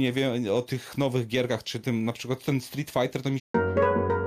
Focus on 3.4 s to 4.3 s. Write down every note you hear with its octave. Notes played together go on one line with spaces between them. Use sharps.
F#2 A#4
G#3 C#5
B4
F#2
A#4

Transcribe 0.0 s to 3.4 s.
nie wiem o tych nowych gierkach, czy tym na przykład ten Street Fighter, to mi